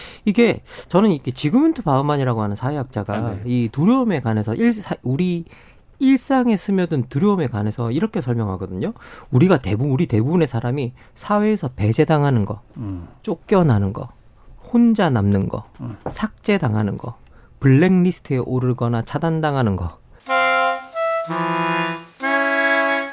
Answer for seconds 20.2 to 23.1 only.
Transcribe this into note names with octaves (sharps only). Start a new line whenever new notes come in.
C4 F5
E5
E3 F3
C#4 E4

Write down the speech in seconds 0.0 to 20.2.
이게 저는 이게 지그문트 바우만이라고 하는 사회학자가 아, 네. 이 두려움에 관해서 일, 우리 일상에 스며든 두려움에 관해서 이렇게 설명하거든요. 우리가 대부분 우리 대부분의 사람이 사회에서 배제당하는 거, 음. 쫓겨나는 거, 혼자 남는 거, 음. 삭제당하는 거, 블랙리스트에 오르거나 차단당하는 거,